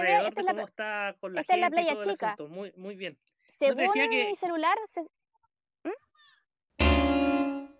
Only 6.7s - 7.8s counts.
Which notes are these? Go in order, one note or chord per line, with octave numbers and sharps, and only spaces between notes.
D2 C#4 D4 F4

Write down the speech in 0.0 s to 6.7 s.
ve, esta es la, está con la, gente, la playa chica. Muy, muy bien. Según mi celular. ¿Mm?